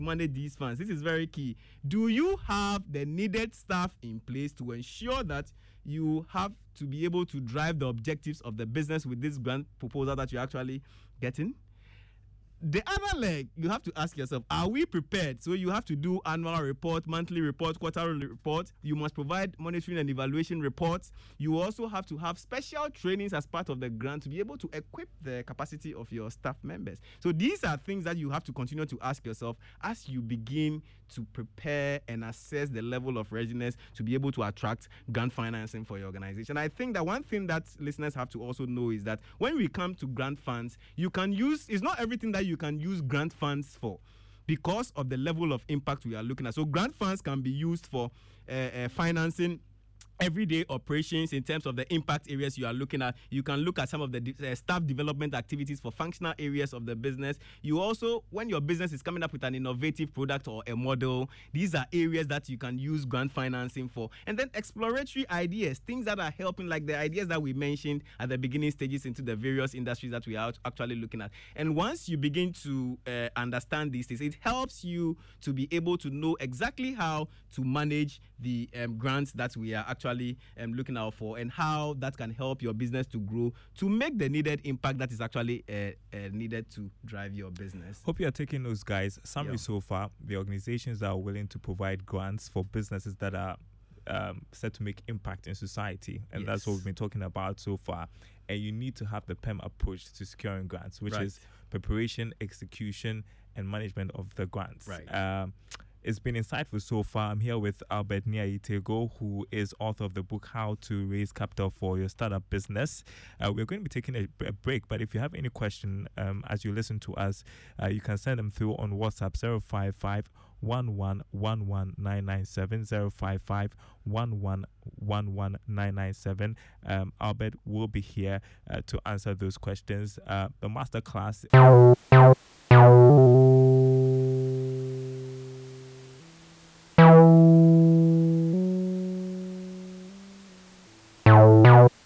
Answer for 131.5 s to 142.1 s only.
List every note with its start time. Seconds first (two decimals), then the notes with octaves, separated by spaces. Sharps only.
131.54 C3
131.73 B2
132.12 C3
132.71 B2
133.10 D3
133.17 C3
133.26 B2
133.34 C3
136.20 E3
136.98 E3
138.53 F#3
140.09 G3
140.48 F#3
140.87 A2
141.26 A2
141.65 B2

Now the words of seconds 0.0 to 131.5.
manage these funds? This is very key. Do you have the needed staff in place to ensure that you have to be able to drive the objectives of the business with this grant proposal that you're actually getting the other leg, you have to ask yourself, are we prepared? So you have to do annual report, monthly report, quarterly report. You must provide monitoring and evaluation reports. You also have to have special trainings as part of the grant to be able to equip the capacity of your staff members. So these are things that you have to continue to ask yourself as you begin to prepare and assess the level of readiness to be able to attract grant financing for your organization. I think that one thing that listeners have to also know is that when we come to grant funds, you can use, it's not everything that you can use grant funds for because of the level of impact we are looking at. So grant funds can be used for uh, uh, financing everyday operations in terms of the impact areas you are looking at. You can look at some of the de- uh, staff development activities for functional areas of the business. You also, when your business is coming up with an innovative product or a model, these are areas that you can use grant financing for. And then exploratory ideas, things that are helping, like the ideas that we mentioned at the beginning stages into the various industries that we are actually looking at. And once you begin to uh, understand these things, it helps you to be able to know exactly how to manage the um, grants that we are actually um, looking out for and how that can help your business to grow to make the needed impact that is actually uh, uh, needed to drive your business. Hope you are taking those guys. Summary Yeah. so far, the organizations that are willing to provide grants for businesses that are um, set to make impact in society, and that's what we've been talking about so far. And you need to have the PEM approach to securing grants, which is preparation, execution, and management of the grants. Right. Um, it's been insightful so far. I'm here with Albert Niaitego, who is author of the book How to Raise Capital for Your Startup Business. Uh, we're going to be taking a, a break, but if you have any question um, as you listen to us, uh, you can send them through on WhatsApp 055 1111997 055 1111997. Um, Albert will be here uh, to answer those questions. Uh, the masterclass